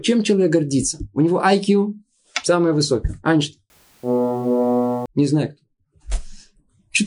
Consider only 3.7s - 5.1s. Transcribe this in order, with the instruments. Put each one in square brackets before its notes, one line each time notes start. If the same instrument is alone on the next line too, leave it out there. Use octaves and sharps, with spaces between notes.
[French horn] B2
B2